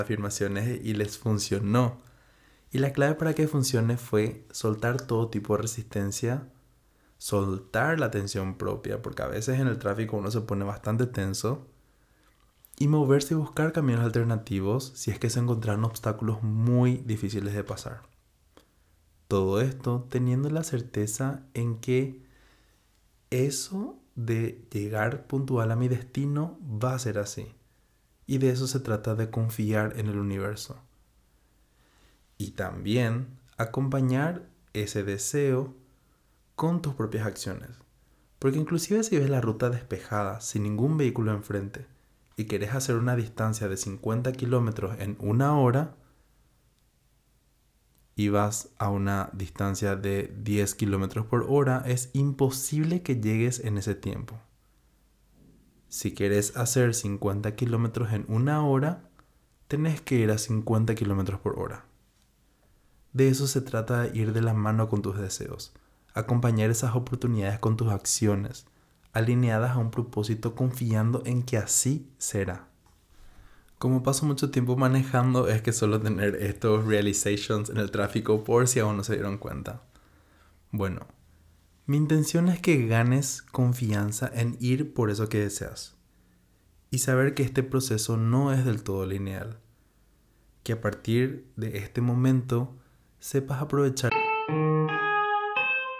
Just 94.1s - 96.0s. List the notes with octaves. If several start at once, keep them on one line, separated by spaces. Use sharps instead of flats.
A4
D#3
G#4
C5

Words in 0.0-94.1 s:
afirmaciones y les funcionó. Y la clave para que funcione fue soltar todo tipo de resistencia soltar la tensión propia, porque a veces en el tráfico uno se pone bastante tenso, y moverse y buscar caminos alternativos si es que se encontraron obstáculos muy difíciles de pasar. Todo esto teniendo la certeza en que eso de llegar puntual a mi destino va a ser así. Y de eso se trata de confiar en el universo. Y también acompañar ese deseo con tus propias acciones. Porque inclusive si ves la ruta despejada, sin ningún vehículo enfrente, y querés hacer una distancia de 50 kilómetros en una hora, y vas a una distancia de 10 kilómetros por hora, es imposible que llegues en ese tiempo. Si quieres hacer 50 kilómetros en una hora, tenés que ir a 50 kilómetros por hora. De eso se trata de ir de la mano con tus deseos, acompañar esas oportunidades con tus acciones, alineadas a un propósito confiando en que así será. Como paso mucho tiempo manejando es que suelo tener estos realizations en el tráfico por si aún no se dieron cuenta. Bueno, mi intención es que ganes confianza en ir por eso que deseas y saber que este proceso no es del todo lineal. Que a partir de este momento sepas aprovechar